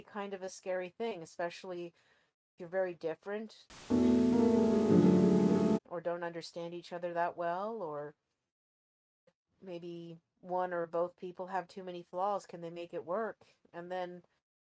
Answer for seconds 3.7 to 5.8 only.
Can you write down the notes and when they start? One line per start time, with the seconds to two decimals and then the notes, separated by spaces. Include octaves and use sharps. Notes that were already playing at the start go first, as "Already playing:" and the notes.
3.90 E2 B2 A3
4.32 A#3
4.39 A3
4.56 G#3
4.72 G#3
4.89 F#2 D3 F3 G#3
5.05 A3
5.22 G#3
5.38 G#3
5.49 A3
5.54 G#3